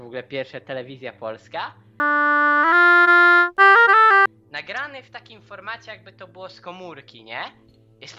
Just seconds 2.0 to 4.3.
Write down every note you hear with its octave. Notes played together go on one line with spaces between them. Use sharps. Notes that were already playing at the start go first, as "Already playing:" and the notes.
Already playing: D4
E4
F4
F4
G4
A#4
G4
A4
G4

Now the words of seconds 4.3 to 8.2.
nagrany w takim formacie, jakby to było z komórki, nie? Jest